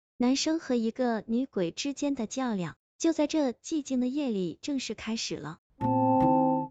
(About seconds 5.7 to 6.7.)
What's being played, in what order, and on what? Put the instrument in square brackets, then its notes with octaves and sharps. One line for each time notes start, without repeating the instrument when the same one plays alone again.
[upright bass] A#2 B3 [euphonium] C4 [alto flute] A5
[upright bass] D#3 E4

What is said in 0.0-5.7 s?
男生和一个女鬼之间的较量，就在这寂静的夜里正式开始了。